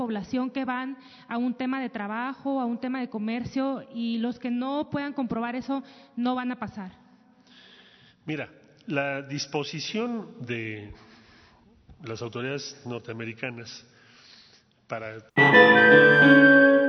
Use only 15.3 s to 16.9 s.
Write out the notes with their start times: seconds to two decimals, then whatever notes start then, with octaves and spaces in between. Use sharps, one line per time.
15.38 C#3 G#4 A4 B6
15.53 A2 B4 A6
15.75 G6
15.92 D3
16.22 C#4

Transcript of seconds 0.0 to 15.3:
población que van a un tema de trabajo, a un tema de comercio, y los que no puedan comprobar eso no van a pasar. Mira, la disposición de las autoridades norteamericanas, para